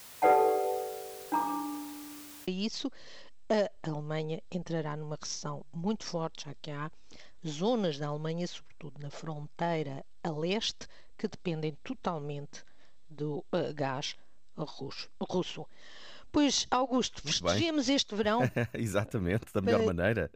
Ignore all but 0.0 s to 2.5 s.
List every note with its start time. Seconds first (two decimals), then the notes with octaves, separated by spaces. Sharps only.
0.22 G4 A4 B4 D5 F#5 A5
1.32 D4 A#5 D6